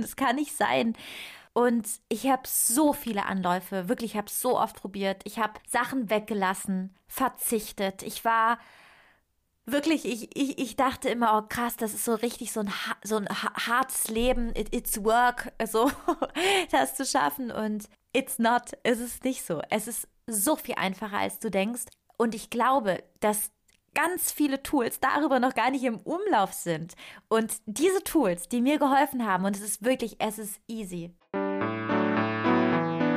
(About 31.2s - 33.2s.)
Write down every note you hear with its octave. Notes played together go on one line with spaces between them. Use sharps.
G3 D4
A2
F#3 A3 D4
A2
F#3 B3 E4
E3
B3 D4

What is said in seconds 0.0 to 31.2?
Das kann nicht sein. Und ich habe so viele Anläufe, wirklich, ich habe so oft probiert. Ich habe Sachen weggelassen, verzichtet. Ich war wirklich, ich, ich, ich dachte immer, oh krass, das ist so richtig so ein, so ein hartes Leben, It, it's work, so das zu schaffen und it's not, es ist nicht so. Es ist so viel einfacher, als du denkst. Und ich glaube, dass ganz viele Tools darüber noch gar nicht im Umlauf sind. Und diese Tools, die mir geholfen haben, und es ist wirklich, es ist easy.